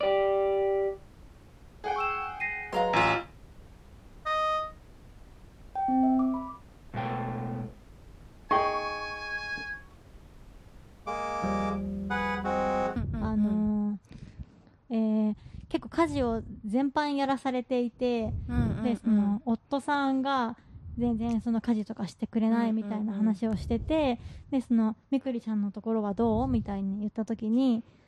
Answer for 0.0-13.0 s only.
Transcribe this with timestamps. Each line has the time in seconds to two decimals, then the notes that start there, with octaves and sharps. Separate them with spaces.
0.01 G4 D5
1.84 G#4 F#5 G5
1.96 C#6 E6 E7
2.40 A#6 C7 D#7
2.73 F#3 G#3 B4 F5 A#5 C6
2.93 A1 F4 G#5 E6
4.26 D#5
5.75 G5
5.88 C4
6.03 E5
6.19 D6
6.34 B5
6.94 B2 G#3 A3 B3 G5
8.51 D#4 G#4 G5 G#5 C#6
11.07 G#3 A#3 D6
11.42 D#2 F3 G3
12.10 G#4 B4 F#5
12.44 G#3 C4 F#4